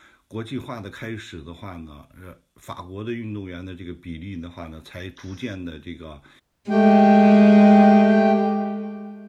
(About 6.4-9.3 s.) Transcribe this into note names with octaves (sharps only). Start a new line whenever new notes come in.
G#3 A3 G4 G5